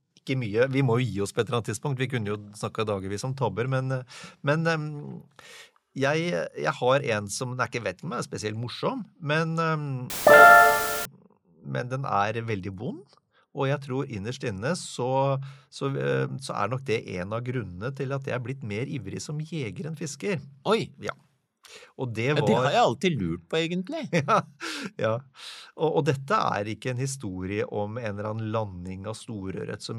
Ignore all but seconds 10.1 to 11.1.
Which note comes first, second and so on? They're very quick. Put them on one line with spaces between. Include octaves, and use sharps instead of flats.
D5 A4 F5